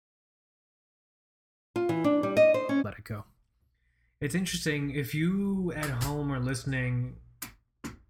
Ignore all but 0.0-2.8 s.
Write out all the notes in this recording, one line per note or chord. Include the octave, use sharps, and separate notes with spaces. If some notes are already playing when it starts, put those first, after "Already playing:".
F4
E3
D4
G3
D#5
C5
C#4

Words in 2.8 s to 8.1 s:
let it go. It's interesting if you at home are listening.